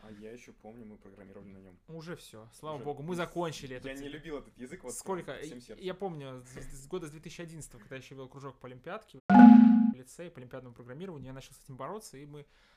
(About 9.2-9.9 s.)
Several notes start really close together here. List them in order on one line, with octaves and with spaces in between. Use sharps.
G3 B3 A3